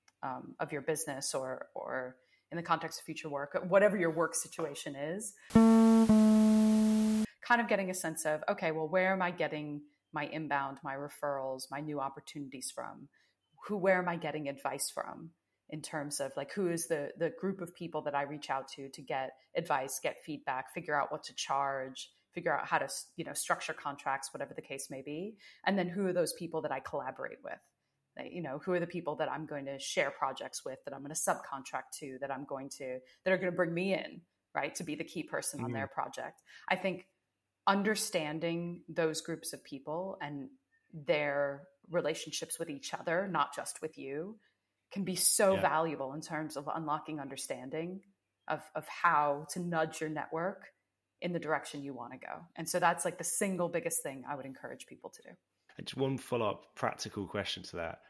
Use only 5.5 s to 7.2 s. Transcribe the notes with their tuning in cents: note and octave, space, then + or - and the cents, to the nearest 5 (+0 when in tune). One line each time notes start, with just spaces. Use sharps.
A3 +35
A3 -30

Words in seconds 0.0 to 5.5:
um, of your business or or in the context of future work, whatever your work situation is,